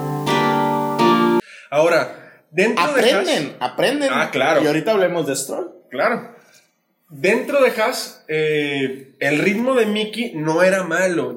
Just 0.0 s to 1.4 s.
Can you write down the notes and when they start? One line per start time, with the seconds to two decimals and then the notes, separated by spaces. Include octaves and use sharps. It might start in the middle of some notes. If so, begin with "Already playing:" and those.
Already playing: D3 G3 C4
0.26 A#3 D4 G4 B4
0.99 F3 A#3 D4